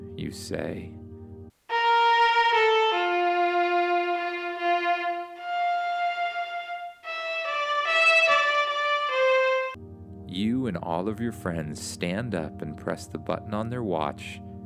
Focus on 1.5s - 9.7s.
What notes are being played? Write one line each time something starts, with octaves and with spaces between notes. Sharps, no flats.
A#4
A4
F4
F4
F4
F5
E5
D5
E5
D5
D5
C5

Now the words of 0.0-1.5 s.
you say.